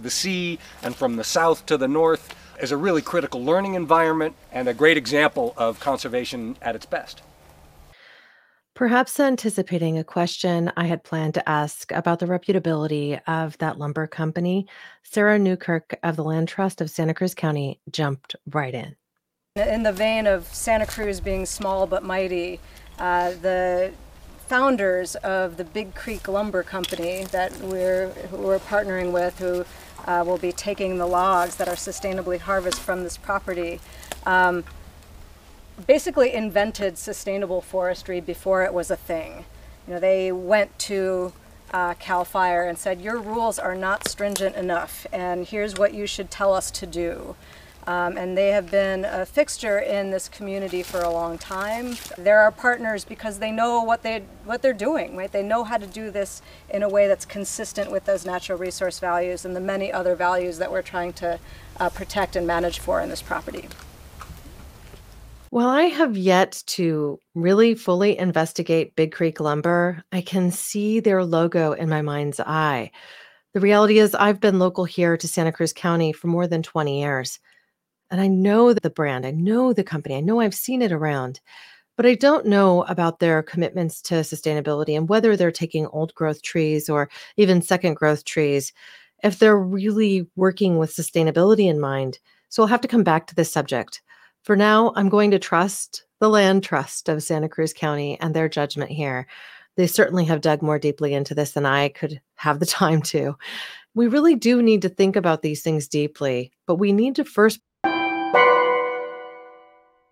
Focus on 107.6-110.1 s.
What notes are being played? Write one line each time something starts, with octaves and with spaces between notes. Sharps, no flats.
E4 G5
B4 D5 F#5 B5 C6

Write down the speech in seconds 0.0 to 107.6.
the sea and from the south to the north, is a really critical learning environment and a great example of conservation at its best. Perhaps anticipating a question I had planned to ask about the reputability of that lumber company, Sarah Newkirk of the Land Trust of Santa Cruz County jumped right in. In the vein of Santa Cruz being small but mighty, uh, the founders of the Big Creek Lumber Company that we're, we're partnering with, who uh, will be taking the logs that are sustainably harvested from this property, um, basically invented sustainable forestry before it was a thing. You know, they went to uh, Cal Fire and said, "Your rules are not stringent enough, and here's what you should tell us to do." Um, and they have been a fixture in this community for a long time. They're our partners because they know what they what they're doing, right? They know how to do this in a way that's consistent with those natural resource values and the many other values that we're trying to uh, protect and manage for in this property. While I have yet to really fully investigate Big Creek Lumber, I can see their logo in my mind's eye. The reality is, I've been local here to Santa Cruz County for more than 20 years. And I know the brand, I know the company, I know I've seen it around, but I don't know about their commitments to sustainability and whether they're taking old growth trees or even second growth trees, if they're really working with sustainability in mind. So I'll have to come back to this subject. For now, I'm going to trust the Land Trust of Santa Cruz County and their judgment here. They certainly have dug more deeply into this than I could have the time to. We really do need to think about these things deeply, but we need to first